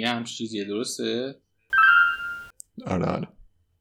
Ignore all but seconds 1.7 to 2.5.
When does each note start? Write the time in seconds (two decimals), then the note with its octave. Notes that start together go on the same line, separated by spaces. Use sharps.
1.73 G6
1.78 E6
1.83 G6
1.88 F6